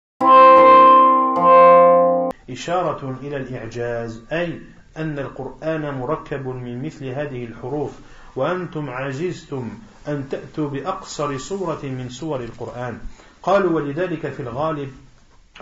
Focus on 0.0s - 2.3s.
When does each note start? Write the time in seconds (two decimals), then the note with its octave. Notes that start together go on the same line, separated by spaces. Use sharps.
0.20 C4 E4
0.56 D4 A#4 C6
1.36 F3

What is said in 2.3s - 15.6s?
إشارة إلى الإعجاز أي أن القرآن مركب من مثل هذه الحروف وأنتم عجزتم أن تأتوا بأقصر سورة من سور القرآن. قالوا ولذلك في الغالب